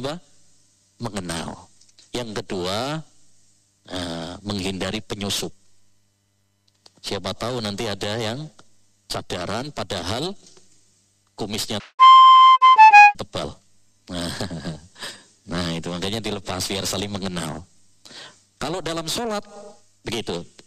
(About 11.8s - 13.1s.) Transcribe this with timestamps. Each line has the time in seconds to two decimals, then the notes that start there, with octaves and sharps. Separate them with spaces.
12.00 C6
12.62 C6
12.77 A5
12.92 G#5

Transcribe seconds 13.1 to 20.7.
tebal. Nah, itu makanya dilepas biar saling mengenal. Kalau dalam sholat begitu,